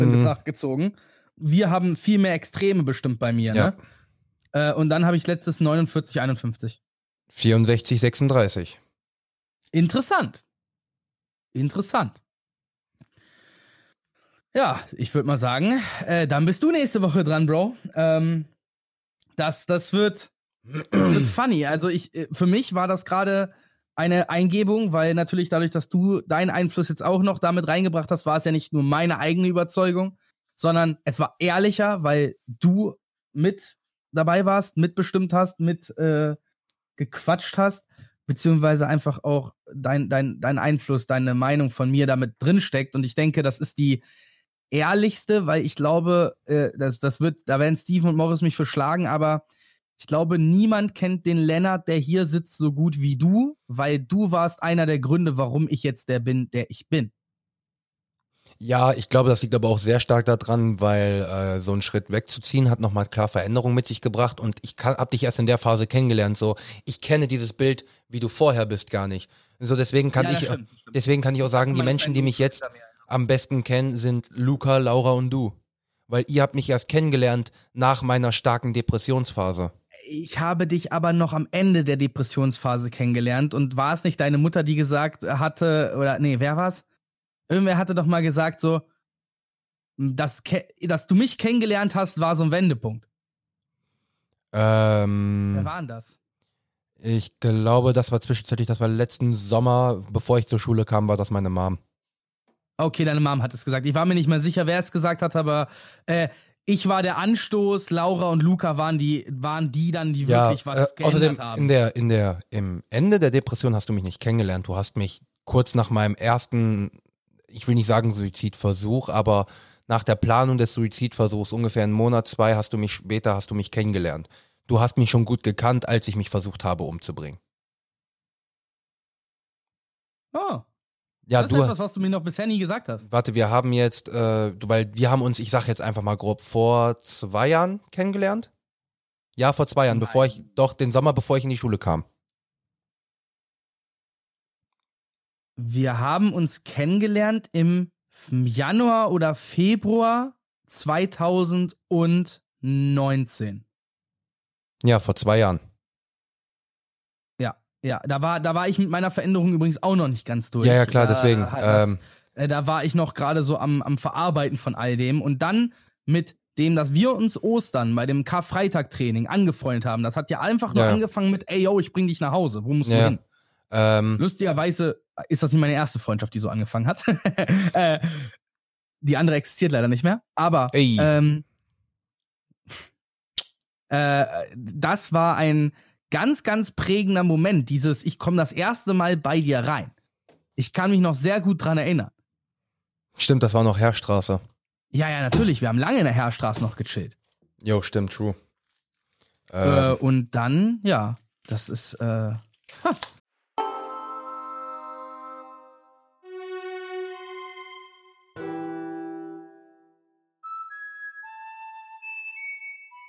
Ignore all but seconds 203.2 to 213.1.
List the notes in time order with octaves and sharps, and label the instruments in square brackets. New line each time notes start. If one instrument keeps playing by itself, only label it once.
[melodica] C4 D#4 C5 [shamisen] G4 A4 [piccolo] E6
[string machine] F#4
C6
[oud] E3 G3
[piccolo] E6
G#6
A5
E7
C#7
B5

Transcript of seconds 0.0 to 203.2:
in Betracht gezogen. Wir haben viel mehr Extreme bestimmt bei mir, ja. ne? Äh, und dann habe ich letztes 49, 51. 64, 36. Interessant. Interessant. Ja, ich würde mal sagen, äh, dann bist du nächste Woche dran, Bro. Ähm, das, das wird, das wird funny. Also ich, äh, für mich war das gerade eine Eingebung, weil natürlich dadurch, dass du deinen Einfluss jetzt auch noch damit reingebracht hast, war es ja nicht nur meine eigene Überzeugung, sondern es war ehrlicher, weil du mit dabei warst, mitbestimmt hast, mit äh, gequatscht hast, beziehungsweise einfach auch dein, dein, dein Einfluss, deine Meinung von mir damit drinsteckt. Und ich denke, das ist die ehrlichste, weil ich glaube, äh, das, das wird, da werden Steven und Morris mich verschlagen, aber ich glaube, niemand kennt den Lennart, der hier sitzt, so gut wie du, weil du warst einer der Gründe, warum ich jetzt der bin, der ich bin. Ja, ich glaube, das liegt aber auch sehr stark daran, weil äh, so einen Schritt wegzuziehen hat nochmal klar Veränderungen mit sich gebracht und ich kann, hab dich erst in der Phase kennengelernt. So, ich kenne dieses Bild, wie du vorher bist, gar nicht. So, deswegen kann Ja, ich, stimmt, stimmt. deswegen kann ich auch sagen, die Menschen, die mich jetzt am besten kennen, sind Luca, Laura und du. Weil ihr habt mich erst kennengelernt nach meiner starken Depressionsphase. Ich habe dich aber noch am Ende der Depressionsphase kennengelernt und war es nicht deine Mutter, die gesagt hatte, oder nee, wer war's? Irgendwer hatte doch mal gesagt, so, dass, dass du mich kennengelernt hast, war so ein Wendepunkt. Ähm, Wer war denn das? ich glaube, das war zwischenzeitlich, das war letzten Sommer, bevor ich zur Schule kam, war das meine Mom. Okay, deine Mom hat es gesagt. Ich war mir nicht mehr sicher, wer es gesagt hat, aber äh, ich war der Anstoß, Laura und Luca waren die, waren die dann, die Ja, wirklich was äh, geändert außerdem haben. in der, in der, im Ende der Depression hast du mich nicht kennengelernt. Du hast mich kurz nach meinem ersten, ich will nicht sagen Suizidversuch, aber nach der Planung des Suizidversuchs, ungefähr einen Monat, zwei, hast du mich später, hast du mich kennengelernt. Du hast mich schon gut gekannt, als ich mich versucht habe umzubringen. oh, Ja, das du, ist etwas, was du mir noch bisher nie gesagt hast. warte, wir haben jetzt, äh, du- weil wir haben uns, ich sag jetzt einfach mal grob, vor zwei Jahren kennengelernt. Ja, vor zwei Jahren, Nein. bevor ich, doch, den Sommer, bevor ich in die Schule kam. Wir haben uns kennengelernt im Januar oder Februar 2019. Ja, vor zwei Jahren. Ja, ja, da war, da war ich mit meiner Veränderung übrigens auch noch nicht ganz durch. Ja, ja, klar, deswegen, hat das- ähm, äh, da war ich noch gerade so am, am Verarbeiten von all dem. Und dann mit dem, dass wir uns Ostern bei dem Karfreitag-Training angefreundet haben, das hat ja einfach nur Ja. angefangen mit, ey, yo, ich bring dich nach Hause. Wo musst du Ja. hin? Ähm, Lustigerweise ist das nicht meine erste Freundschaft, die so angefangen hat. äh, die andere existiert leider nicht mehr. Aber ähm, äh, das war ein ganz, ganz prägender Moment. Dieses, ich komme das erste Mal bei dir rein. Ich kann mich noch sehr gut dran erinnern. Stimmt, das war noch Herrstraße. Ja, ja, natürlich. Wir haben lange in der Herrstraße noch gechillt. Jo, stimmt, true. Äh, Äh, und dann, ja, das ist, äh,